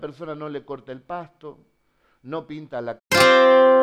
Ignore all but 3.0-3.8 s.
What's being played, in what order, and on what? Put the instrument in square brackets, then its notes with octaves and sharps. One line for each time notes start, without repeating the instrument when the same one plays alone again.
[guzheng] C5
F4
G4
C4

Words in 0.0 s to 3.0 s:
persona no le corta el pasto, no pinta la